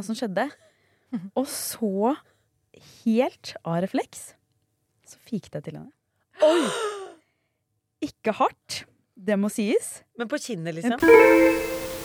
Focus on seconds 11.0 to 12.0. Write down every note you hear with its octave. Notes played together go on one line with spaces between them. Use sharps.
E4
A#4
A4
C5